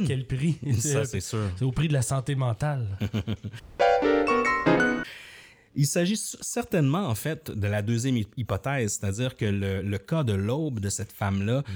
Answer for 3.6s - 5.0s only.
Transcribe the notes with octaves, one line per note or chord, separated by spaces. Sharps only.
B4 C#5 D5 F5 G5
D4 G4 A4 A#4
B3 A#4 C#6 E7
C6 E6 A#6 C#7
C#3 E3 F3 D#4 G#4 C5
B3 F#6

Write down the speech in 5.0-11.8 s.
Il s'agit certainement, en fait, de la deuxième hypothèse, c'est-à-dire que le, cas de l'aube de cette femme-là mm.